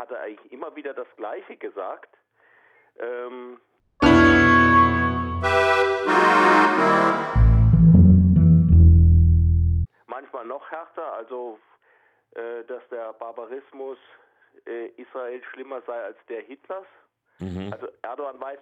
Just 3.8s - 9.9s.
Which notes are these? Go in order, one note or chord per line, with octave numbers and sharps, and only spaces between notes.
C2 F2 B2 B3 D4 E4 C#5 F6
G4 B4 E5
F#3 G#3 A#3 D#4 F4 F#4
D#3 G3 G#3 A#3 C4 E4
A1
E3
F2 F#3 A#3
E3
E1 E2